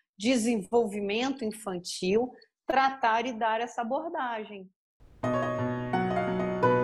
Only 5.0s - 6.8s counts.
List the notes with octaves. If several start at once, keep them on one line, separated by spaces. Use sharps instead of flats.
B2 D#5
C#5
D#5
B2
F#3 F#5
D#5
F5
F#3
D#5
B2 B4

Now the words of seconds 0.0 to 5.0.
desenvolvimento infantil, tratar e dar essa abordagem.